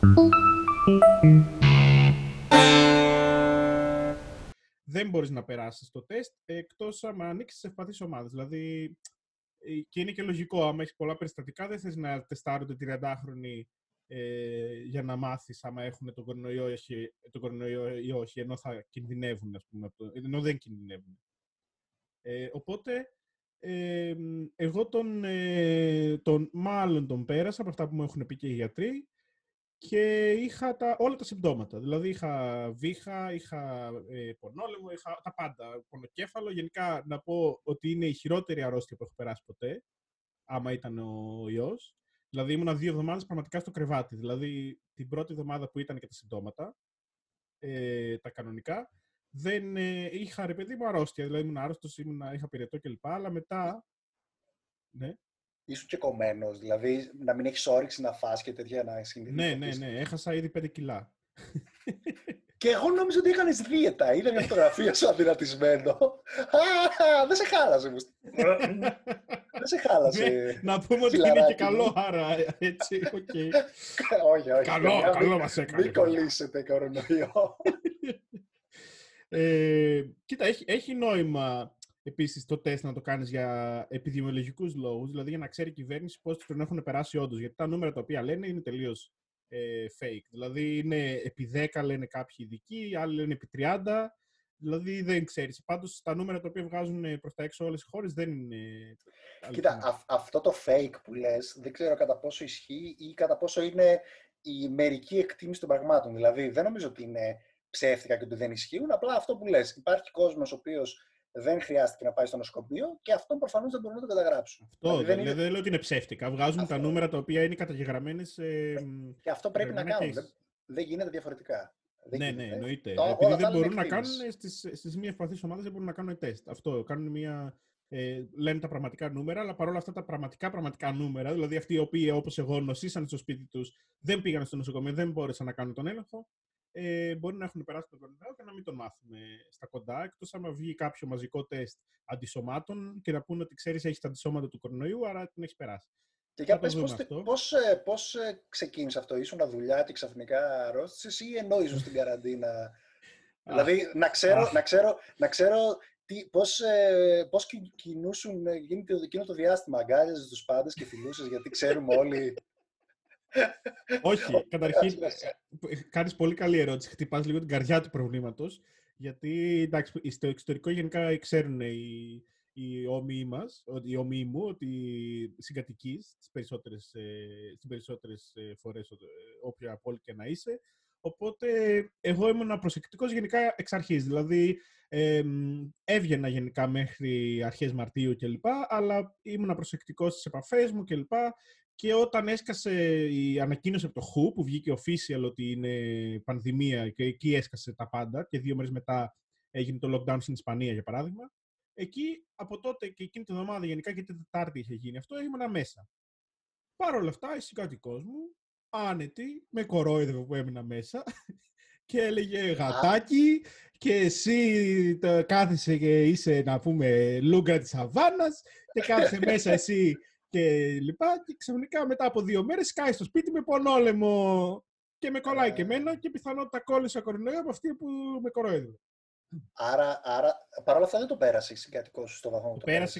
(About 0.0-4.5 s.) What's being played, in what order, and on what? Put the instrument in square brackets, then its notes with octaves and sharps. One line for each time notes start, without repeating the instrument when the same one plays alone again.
[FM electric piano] G2
E4
E6
D6
G3
E5
D#3
[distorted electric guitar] C#2
[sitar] D3 C4 D4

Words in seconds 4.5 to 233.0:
δεν μπορείς να περάσεις το τεστ εκτός αν ανοίξεις σε ευπαθεί ομάδες. Δηλαδή, ε, και είναι και λογικό, άμα έχεις πολλά περιστατικά, δεν θες να τεστάρονται 30χρονοι ε, για να μάθεις άμα έχουν τον κορονοϊό, τον κορονοϊό ή όχι, ενώ θα κινδυνεύουν, ας πούμε, ενώ δεν κινδυνεύουν. Ε, οπότε, ε, εγώ τον, ε, τον, μάλλον τον πέρασα από αυτά που μου έχουν πει και οι γιατροί και είχα τα, όλα τα συμπτώματα. Δηλαδή είχα βήχα, είχα ε, πονόλεμο, είχα τα πάντα. Πονοκέφαλο. Γενικά να πω ότι είναι η χειρότερη αρρώστια που έχω περάσει ποτέ, άμα ήταν ο ιός. Δηλαδή ήμουνα δύο εβδομάδες πραγματικά στο κρεβάτι. Δηλαδή την πρώτη εβδομάδα που ήταν και τα συμπτώματα, ε, τα κανονικά, δεν ε, είχα ρε παιδί μου αρρώστια. Δηλαδή ήμουν άρρωστος, είχα πυρετό κλπ. Αλλά μετά. Ναι. Ήσουν και κομμένος, δηλαδή να μην έχεις όρεξη να φας και τέτοια να συνειδητοποιήσει. Ναι, ναι, ναι. Έχασα ήδη 5 κιλά. Και εγώ νόμιζα ότι έκανες δίαιτα. Είδα μια φωτογραφία σου αδυνατισμένο. Δεν σε χάλασε. Δεν σε χάλασε. Ναι, να πούμε ότι είναι και καλό, άρα έτσι. Όχι, όχι. Καλό, καλό μας έκανε. Μην κολλήσετε κορονοϊό. Ε, κοίτα, έχει νόημα επίσης το τεστ να το κάνεις για επιδημιολογικούς λόγους, δηλαδή για να ξέρει η κυβέρνηση πώς τον έχουν περάσει όντως. Γιατί τα νούμερα τα οποία λένε είναι τελείως ε, fake. Δηλαδή είναι επί 10 λένε κάποιοι ειδικοί, άλλοι λένε επί 30. Δηλαδή δεν ξέρεις. Πάντως τα νούμερα τα οποία βγάζουν προς τα έξω όλες οι χώρες δεν είναι. Κοίτα, αυτό το fake που λες δεν ξέρω κατά πόσο ισχύει ή κατά πόσο είναι η μερική εκτίμηση των πραγμάτων. Δηλαδή δεν νομίζω ότι είναι ψεύτικα και ότι δεν ισχύουν. Απλά αυτό που λες. Υπάρχει κόσμος ο οποίος δεν χρειάστηκε να πάει στο νοσοκομείο και αυτό προφανώς δεν μπορούν να το καταγράψουν. Αυτό δηλαδή, δεν, είναι... δεν λέω ότι είναι ψεύτικα. Βγάζουν αυτό... τα νούμερα τα οποία είναι καταγεγραμμένες. Ε, και αυτό πρέπει να κάνουν. Δεν, δεν γίνεται διαφορετικά. Δεν ναι, ναι, εννοείται. Το, Επειδή δεν μπορούν να κάνουν στις μη ευπαθείς ομάδες, δεν μπορούν να κάνουν τεστ. Αυτό. Κάνουν μια. Ε, λένε τα πραγματικά νούμερα, αλλά παρόλα αυτά τα πραγματικά πραγματικά νούμερα, δηλαδή αυτοί οι οποίοι όπως εγώ νοσήσαν στο σπίτι τους, δεν πήγαν στο νοσοκομείο, δεν μπόρεσαν να κάνουν τον έλεγχο, ε, μπορεί να έχουν περάσει τον κορονοϊό και να μην τον μάθουμε στα κοντά, εκτός άμα βγει κάποιο μαζικό τεστ αντισωμάτων και να πούνε ότι ξέρεις έχεις τα αντισώματα του κορονοϊού, άρα την έχει περάσει. Και για πες πώς, πώς, ε, πώς ε, ξεκίνησε αυτό, ήσουν δουλειά και ξαφνικά αρρώστησες ή ενώ ήσουν στην καραντίνα; δηλαδή, να ξέρω, να ξέρω, να ξέρω τι, πώς, ε, πώς κινούσουν εκείνο το διάστημα. Αγκάλιαζες τους πάντες και φιλούσες γιατί ξέρουμε όλοι όχι, καταρχήν κάνεις πολύ καλή ερώτηση. Χτυπάς λίγο την καρδιά του προβλήματος. Γιατί εντάξει, στο εξωτερικό γενικά ξέρουν οι, οι όμοιοι μας, οι όμοιοι μου, ότι συγκατοικείς στις περισσότερες, ε, στις περισσότερες ε, φορές ε, όποια πόλη και να είσαι. Οπότε εγώ ήμουν προσεκτικός γενικά εξ αρχής. Δηλαδή ε, έβγαινα γενικά μέχρι αρχές Μαρτίου κλπ. Αλλά ήμουν προσεκτικός στις επαφές μου κλπ. Και όταν έσκασε η ανακοίνωση από το WHO που βγήκε official ότι είναι πανδημία και εκεί έσκασε τα πάντα και δύο μέρες μετά έγινε το lockdown στην Ισπανία για παράδειγμα, εκεί από τότε και εκείνη την εβδομάδα γενικά και την Τετάρτη είχε γίνει αυτό, ήμουν μέσα. Παρ' όλα αυτά, η συγκατοικό μου, άνετη, με κορόιδευε που έμεινα μέσα και έλεγε γατάκι και εσύ το κάθεσαι και είσαι να πούμε λούγκα της Αβάνας και κάθεσαι μέσα εσύ και λοιπά. Και ξαφνικά μετά από δύο μέρες σκάει στο σπίτι με πονόλεμο και με κολλάει και εμένα και πιθανότητα κόλλησα κορονοϊός από αυτή που με κοροϊδεύει. Άρα, άρα παρόλα αυτά δεν το πέρασε η συγκατοικό σου στο βαθμό το, το πέρασε